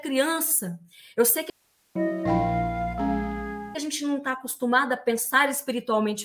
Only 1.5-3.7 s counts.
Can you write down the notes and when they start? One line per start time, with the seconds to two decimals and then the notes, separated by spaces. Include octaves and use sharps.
1.95 F#3 E4 D#5
2.25 A#1 E4 F5 G5 B5
2.98 G#3 C#4 G#4